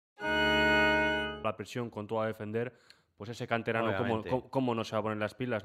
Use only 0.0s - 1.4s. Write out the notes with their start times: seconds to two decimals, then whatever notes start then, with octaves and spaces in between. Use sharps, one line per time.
0.23 D2 D#4 G#4 F#6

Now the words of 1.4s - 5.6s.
la presión, con todo a defender, pues ese canterano, ¿cómo, cómo no se va a poner las pilas?